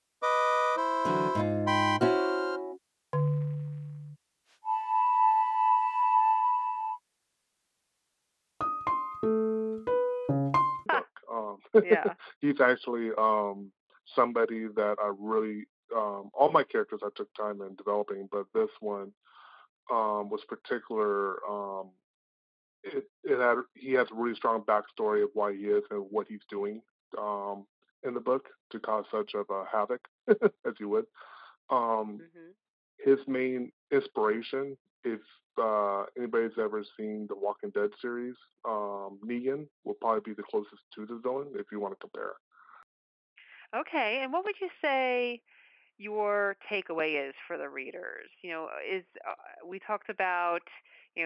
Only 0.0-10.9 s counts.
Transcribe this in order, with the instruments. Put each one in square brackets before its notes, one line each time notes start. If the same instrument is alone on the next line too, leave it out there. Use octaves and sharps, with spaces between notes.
[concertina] B4 D#5 D6
E4 C5
[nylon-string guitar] D3 E3 F#3
G#2 D#4 F4
[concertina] G5 B5 C6
[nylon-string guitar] C#4 E4 F#4 [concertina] C5 F6
[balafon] D3
[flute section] A5 B5
[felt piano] D#6
C6
A3
B4
C#3
C6